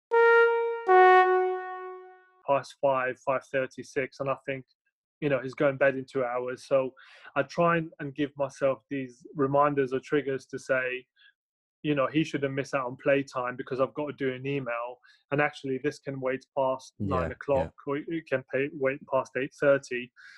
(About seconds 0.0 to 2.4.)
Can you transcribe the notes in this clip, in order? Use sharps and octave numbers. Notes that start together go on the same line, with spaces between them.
A#4
F#4